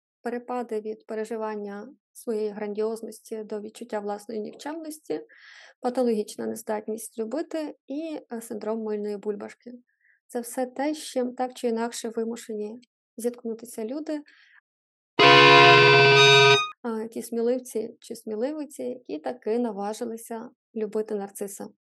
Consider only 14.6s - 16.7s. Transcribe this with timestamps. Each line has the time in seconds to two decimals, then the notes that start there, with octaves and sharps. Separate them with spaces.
15.20 F4 G#4 B4 F5
16.16 D#6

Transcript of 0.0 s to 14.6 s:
перепади від переживання своєї грандіозності до відчуття власної нікчемності, патологічна нездатність любити і е, синдром мильної бульбашки. Це все те, з чим так чи інакше вимушені зіткнутися люди,